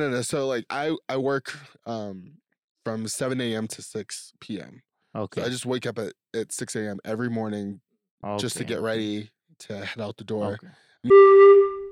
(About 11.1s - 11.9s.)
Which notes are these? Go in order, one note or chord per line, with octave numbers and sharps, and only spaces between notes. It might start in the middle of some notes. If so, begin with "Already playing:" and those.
Already playing: G4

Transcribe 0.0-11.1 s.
no no. So like I I work um from 7 a.m. to 6 p.m. Okay. So I just wake up at, at 6 a.m. every morning just to get ready to head out the door. Okay. I'm